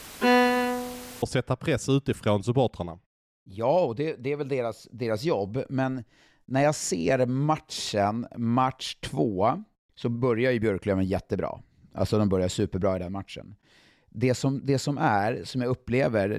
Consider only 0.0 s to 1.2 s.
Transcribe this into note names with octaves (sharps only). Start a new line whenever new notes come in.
B3